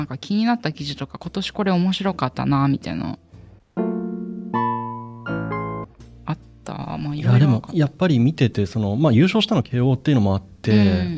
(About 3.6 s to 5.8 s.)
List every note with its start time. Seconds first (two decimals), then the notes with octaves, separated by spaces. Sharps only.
3.77 F#3 A3 A#3 F4
4.54 A#2 A5 B5 C#6
5.26 A1 C#4 F6
5.51 G#4 C6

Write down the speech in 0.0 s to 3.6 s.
なんか気になった記事とか今年これ面白かったなみたいなの